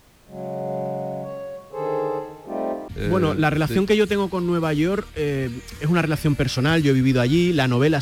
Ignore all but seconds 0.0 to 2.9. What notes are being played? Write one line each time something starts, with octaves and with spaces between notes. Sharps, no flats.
C#3 F#3 G#3
C#5
D3 D#3 G#4 A4 C5
G3 A3 C4 D#4 F4 G4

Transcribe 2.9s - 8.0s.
Eh, bueno, la relación que yo tengo con Nueva York eh, es una relación personal, yo he vivido allí, la novela